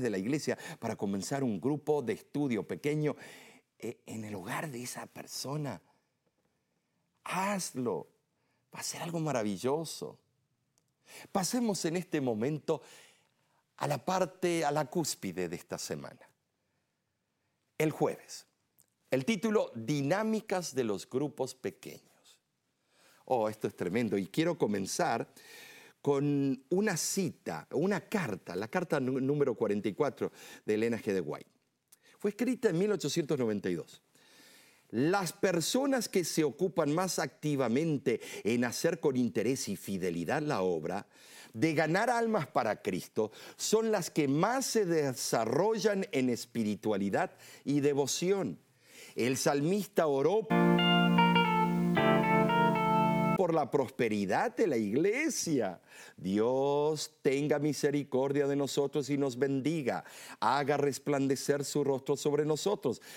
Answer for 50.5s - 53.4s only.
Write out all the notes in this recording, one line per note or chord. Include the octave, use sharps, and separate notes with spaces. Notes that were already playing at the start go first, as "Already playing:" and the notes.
Already playing: F3 A#3 D4 F4
F5
A#4
A#4
A4
D3 F3 A3 E4 G4
A4
A#4
A4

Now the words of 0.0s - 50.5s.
de la iglesia para comenzar un grupo de estudio pequeño eh, en el hogar de esa persona? Hazlo. Va a ser algo maravilloso. Pasemos en este momento a la parte, a la cúspide de esta semana. El jueves. El título, Dinámicas de los grupos pequeños. Oh, esto es tremendo. Y quiero comenzar con una cita, una carta, la carta número 44 de Elena G. de White. Fue escrita en 1892. Las personas que se ocupan más activamente en hacer con interés y fidelidad la obra, de ganar almas para Cristo, son las que más se desarrollan en espiritualidad y devoción. El salmista oró